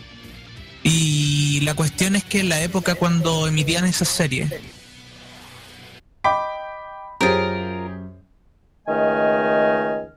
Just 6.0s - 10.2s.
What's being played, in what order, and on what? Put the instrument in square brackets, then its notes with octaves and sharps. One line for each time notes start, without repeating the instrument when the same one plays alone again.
[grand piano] D#5 B5 B6 [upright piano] G5 D6
[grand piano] F#2 C#4 C5 [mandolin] F4 A#4 [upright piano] G4 G#4
[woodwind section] C#2 D#3 A3 D#5 G#5 F6